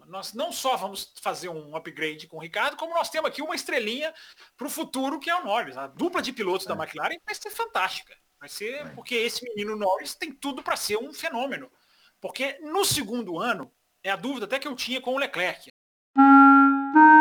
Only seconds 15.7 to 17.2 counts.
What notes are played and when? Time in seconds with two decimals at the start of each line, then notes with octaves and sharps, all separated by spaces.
16.18 C#4
16.96 D#4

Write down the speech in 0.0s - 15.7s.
Nós não só vamos fazer um upgrade com o Ricardo, como nós temos aqui uma estrelinha para o futuro, que é o Norris. A dupla de pilotos é. da McLaren vai ser fantástica. Vai ser é. porque esse menino Norris tem tudo para ser um fenômeno. Porque no segundo ano, é a dúvida até que eu tinha com o Leclerc.